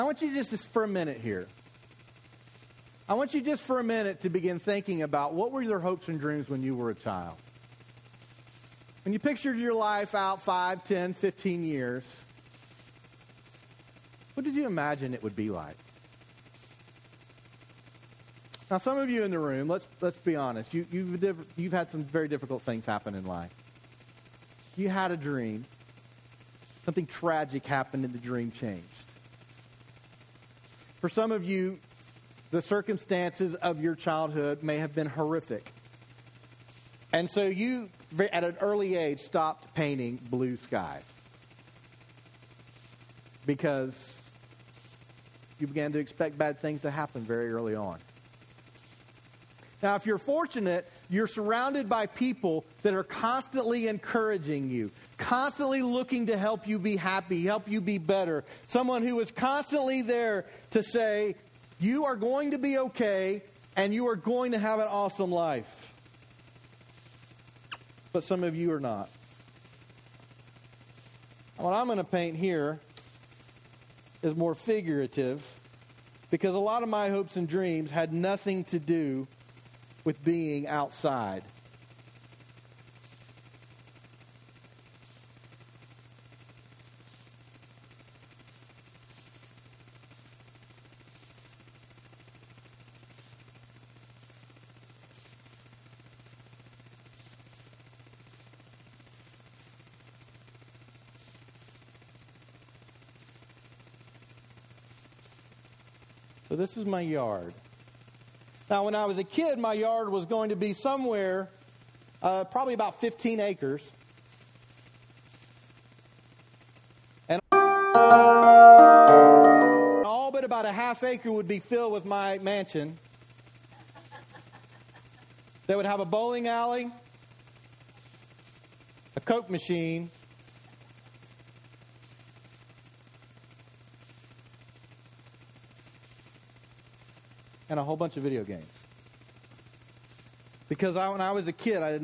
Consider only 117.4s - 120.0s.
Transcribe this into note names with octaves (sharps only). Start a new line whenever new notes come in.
G4
A#3
A#3
F5
D#4
D3
D#5
B4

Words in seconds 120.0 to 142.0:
all but about a half acre would be filled with my mansion. That would have a bowling alley, a Coke machine, and a whole bunch of video games because I, when I was a kid, I didn't